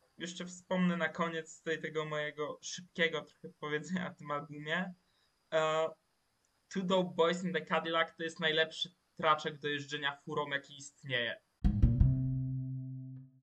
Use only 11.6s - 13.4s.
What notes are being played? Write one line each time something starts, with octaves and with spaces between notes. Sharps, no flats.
G#2
A#2
C3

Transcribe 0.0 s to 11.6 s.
jeszcze wspomnę na koniec tutaj tego mojego szybkiego trochę powiedzenia o tym albumie. Two Dope Boys in the Cadillac to jest najlepszy traczek do jeżdżenia furą, jaki istnieje.